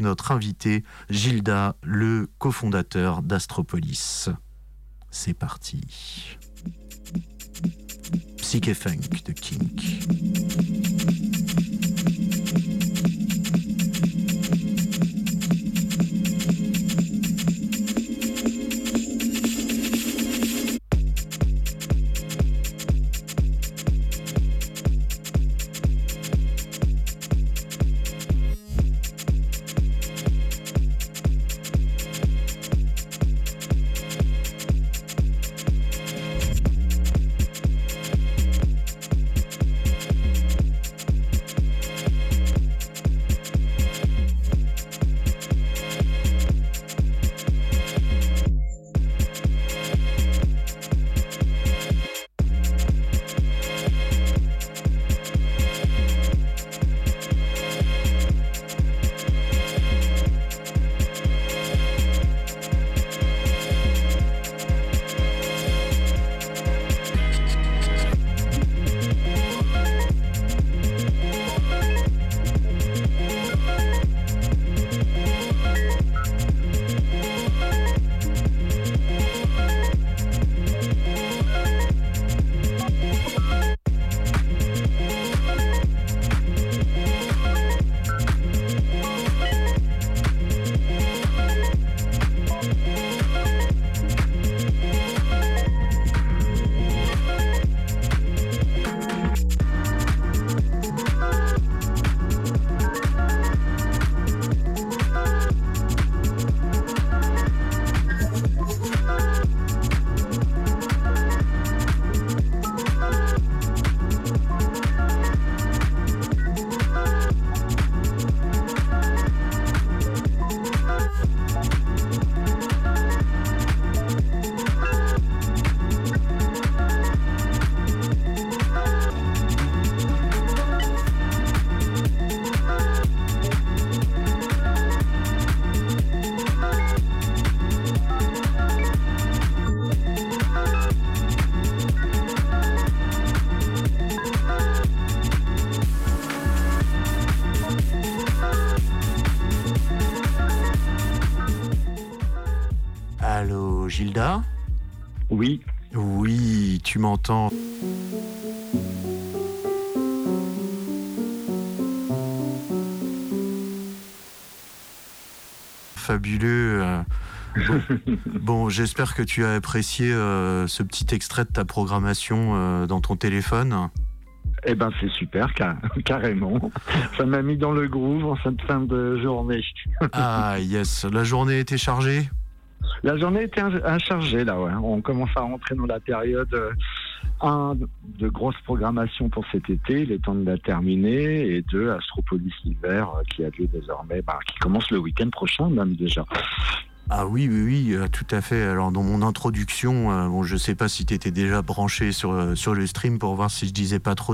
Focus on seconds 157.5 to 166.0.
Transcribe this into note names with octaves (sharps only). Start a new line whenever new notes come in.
A#3
F#3
A3
A3
F#2
F#4
G4
G4
C4
F#3
G3
D4
A#3
F#3
C4
C3
D4
F#3
C4
G3